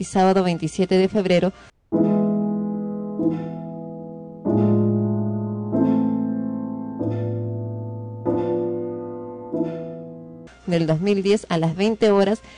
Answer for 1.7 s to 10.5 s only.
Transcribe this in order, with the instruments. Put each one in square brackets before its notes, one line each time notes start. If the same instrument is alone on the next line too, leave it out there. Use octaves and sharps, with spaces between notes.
[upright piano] E3 G#3 B3 E4
E3 B3 E4
A2 F3 G#3 D4
E3 A3 C4 E4
A2 F3 B3 D4
F3 B3 D4
E3 B3 E4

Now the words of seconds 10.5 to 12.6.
del 2010 a las 20 horas